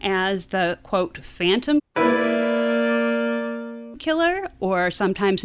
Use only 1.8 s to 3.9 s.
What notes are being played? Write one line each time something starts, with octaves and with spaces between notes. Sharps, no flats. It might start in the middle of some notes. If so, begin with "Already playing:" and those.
A#3 E4 B4 D5